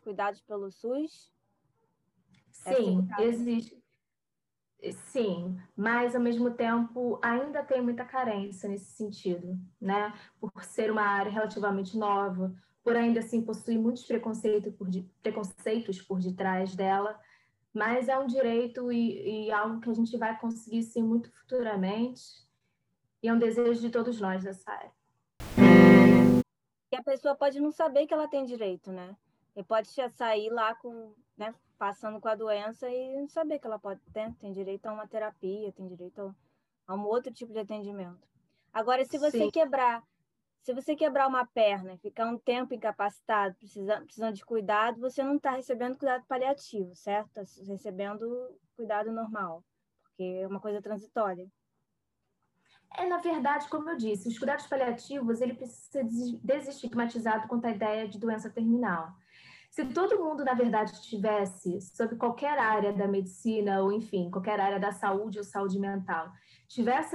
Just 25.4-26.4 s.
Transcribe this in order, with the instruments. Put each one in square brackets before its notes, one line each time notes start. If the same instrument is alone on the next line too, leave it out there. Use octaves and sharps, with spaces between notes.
[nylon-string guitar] B2 B3 [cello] F3 G3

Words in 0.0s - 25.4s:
cuidados pelo SUS? Sim, é existe. Sim, mas ao mesmo tempo ainda tem muita carência nesse sentido, né? Por ser uma área relativamente nova, por ainda assim possuir muitos preconceitos por, de, preconceitos por detrás dela, mas é um direito e, e algo que a gente vai conseguir sim muito futuramente, e é um desejo de todos nós dessa área.